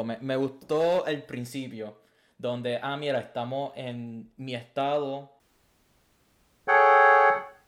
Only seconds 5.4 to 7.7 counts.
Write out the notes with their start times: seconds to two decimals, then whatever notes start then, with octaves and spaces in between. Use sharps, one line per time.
6.68 G#4 A4 C#5 F#5 G5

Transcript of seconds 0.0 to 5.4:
Me, me gustó el principio. donde, ah, mira, estamos en mi estado